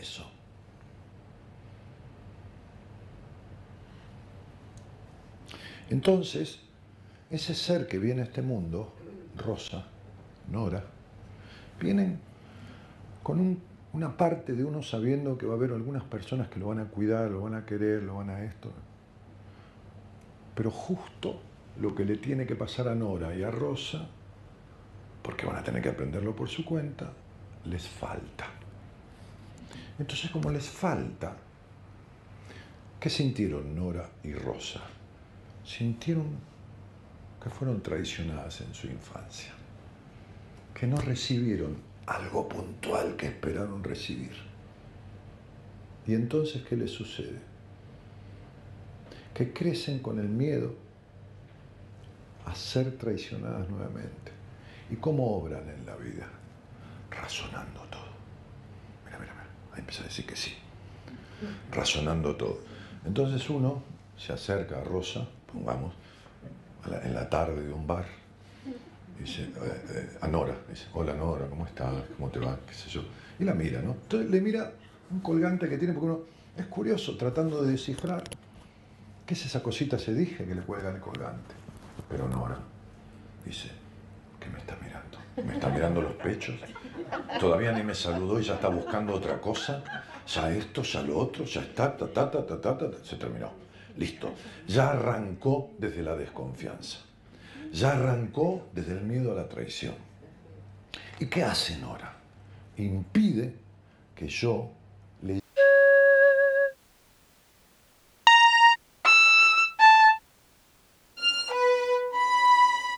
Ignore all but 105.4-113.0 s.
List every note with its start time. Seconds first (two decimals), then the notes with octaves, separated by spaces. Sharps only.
105.56 C#5
108.27 A#5
109.05 E6
109.79 A5
111.20 F6
111.52 B4
112.16 B5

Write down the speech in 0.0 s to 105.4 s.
eso. Entonces, ese ser que viene a este mundo Rosa, Nora, vienen con una parte de uno sabiendo que va a haber algunas personas que lo van a cuidar, lo van a querer, lo van a esto. Pero justo lo que le tiene que pasar a Nora y a Rosa, porque van a tener que aprenderlo por su cuenta, les falta. Entonces, como les falta, ¿qué sintieron Nora y Rosa? Sintieron que fueron traicionadas en su infancia, que no recibieron algo puntual que esperaron recibir. Y entonces, ¿qué les sucede? Que crecen con el miedo a ser traicionadas nuevamente. ¿Y cómo obran en la vida? Razonando todo. Mira, mira, mira. Ahí empieza a decir que sí. Razonando todo. Entonces uno se acerca a Rosa, pongamos, en la tarde de un bar. Dice, eh, eh, a Nora, dice, hola Nora, ¿cómo estás? ¿Cómo te va? ¿Qué sé yo? Y la mira, ¿no? Entonces le mira un colgante que tiene, porque uno es curioso, tratando de descifrar qué es esa cosita se dije que le cuelga el colgante. Pero Nora dice, ¿qué me está mirando? ¿Me está mirando los pechos? Todavía ni me saludó y ya está buscando otra cosa. Ya esto, ya lo otro, ya está, ta, ta, ta, ta, ta, ta. se terminó. Listo. Ya arrancó desde la desconfianza. Ya arrancó desde el miedo a la traición. ¿Y qué hace Nora? Impide que yo le